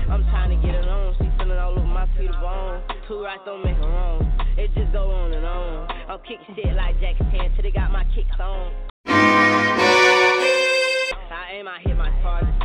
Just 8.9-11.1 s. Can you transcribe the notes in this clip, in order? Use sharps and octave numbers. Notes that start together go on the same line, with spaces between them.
G#2 B3 D#4 F4 G4
F#4 B4 C#5 D5 F#5 A#5
C5 G6